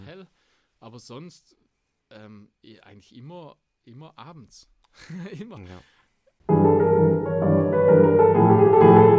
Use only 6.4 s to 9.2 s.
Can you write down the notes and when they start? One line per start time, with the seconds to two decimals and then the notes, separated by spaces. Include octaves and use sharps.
6.49 G2 E3 G#4
6.64 A4
6.80 A#4
6.95 G2 E3 A#4
7.26 C#5
7.41 G2 E3 D5
7.57 C#5
7.72 B4
7.88 G2 E3 A#4
8.04 A#4
8.19 A4
8.34 A2 F3 G#4
8.50 G4
8.59 G#4
8.65 G4
8.73 A4
8.81 A2 F3 G#4
8.96 A4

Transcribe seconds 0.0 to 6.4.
noch hell. Aber sonst ähm, eh, eigentlich immer, immer abends. immer. Ja.